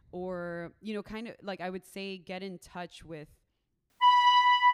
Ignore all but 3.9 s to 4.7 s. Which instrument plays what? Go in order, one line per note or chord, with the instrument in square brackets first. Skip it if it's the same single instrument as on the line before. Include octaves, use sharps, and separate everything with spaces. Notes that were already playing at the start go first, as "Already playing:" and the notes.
[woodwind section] B5